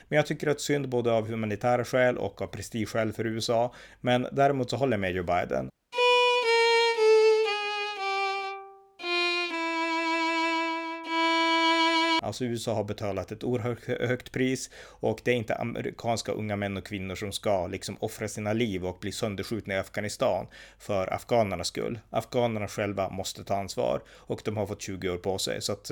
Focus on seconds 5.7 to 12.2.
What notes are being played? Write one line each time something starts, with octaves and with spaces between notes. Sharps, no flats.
B4
A#4
A4
G#4
G4
F4
E4
E4